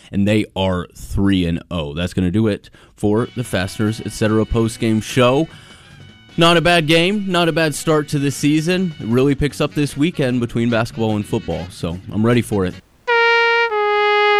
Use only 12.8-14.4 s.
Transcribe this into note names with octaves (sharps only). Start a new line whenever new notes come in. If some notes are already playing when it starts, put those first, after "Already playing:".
A#4
G#4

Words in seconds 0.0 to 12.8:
and they are 3 and 0. That's going to do it for the Fasteners Etc. post game show. Not a bad game, not a bad start to the season. It really picks up this weekend between basketball and football, so I'm ready for it.